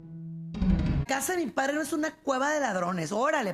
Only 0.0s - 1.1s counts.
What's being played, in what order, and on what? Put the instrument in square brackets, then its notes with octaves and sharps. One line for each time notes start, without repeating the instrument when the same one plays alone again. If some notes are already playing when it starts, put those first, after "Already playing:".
Already playing: [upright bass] E3
G#3
F#3
E3
D#3
C#3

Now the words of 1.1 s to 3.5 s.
casa de mi padre no es una cueva de ladrones. Órale,